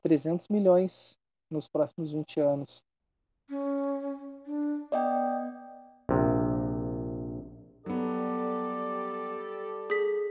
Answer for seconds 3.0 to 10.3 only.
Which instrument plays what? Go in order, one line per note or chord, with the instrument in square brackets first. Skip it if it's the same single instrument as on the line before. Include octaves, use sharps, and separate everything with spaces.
[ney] C#4
D4
[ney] B3 [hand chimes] D5 D#5 G5
[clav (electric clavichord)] A#1 C3
[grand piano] F#3 B3 [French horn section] G3 G4 A4 [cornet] D5
[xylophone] G#4 B6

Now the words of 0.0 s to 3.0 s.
300 milhões nos próximos 20 anos.